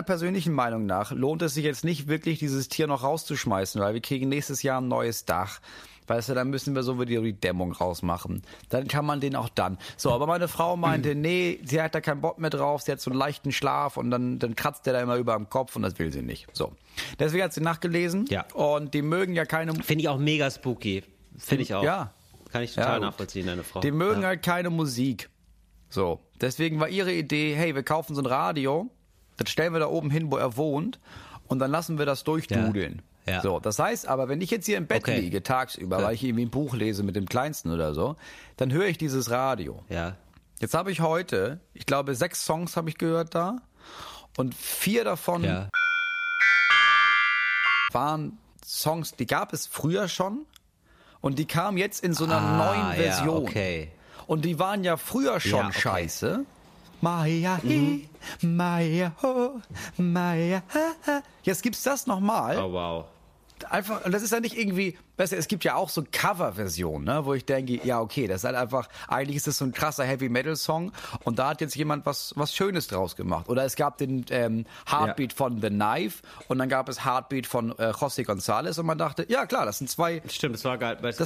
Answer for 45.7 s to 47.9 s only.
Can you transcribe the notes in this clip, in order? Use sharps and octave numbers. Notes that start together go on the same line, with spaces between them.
F6 F#6 D7
F6 G6 A6 B6 C#7 D7
D6 F#6 G#6 C7 F7 G7
C#6 D6 F6 C7 F7